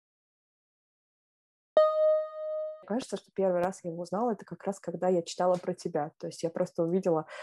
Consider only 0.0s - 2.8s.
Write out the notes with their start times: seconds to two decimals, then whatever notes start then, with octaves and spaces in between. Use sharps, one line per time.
1.77 D#5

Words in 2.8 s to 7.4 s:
кажется, что первый раз я его узнала, это как раз когда я читала про тебя. То есть я просто увидела,